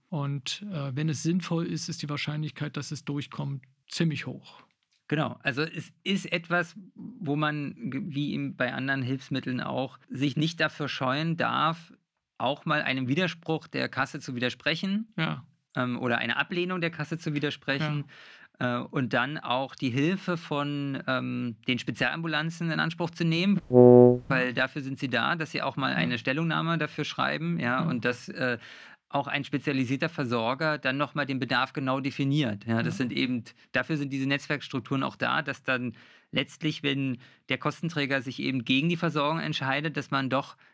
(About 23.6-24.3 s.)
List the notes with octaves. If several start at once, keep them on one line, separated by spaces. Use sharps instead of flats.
B2